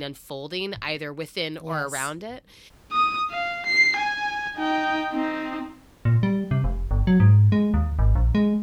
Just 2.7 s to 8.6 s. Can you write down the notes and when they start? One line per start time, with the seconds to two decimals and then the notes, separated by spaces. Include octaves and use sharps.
2.92 D#6
3.31 F5
3.67 C7
3.97 G#5
4.57 D#4 G5
5.13 C4 D#4
6.05 A#2
6.23 G3
6.51 C3
6.64 F1
6.91 G1
7.07 F#3
7.20 G#2
7.52 G#3
7.74 D#2
7.99 G#1
8.15 A#1
8.35 G#3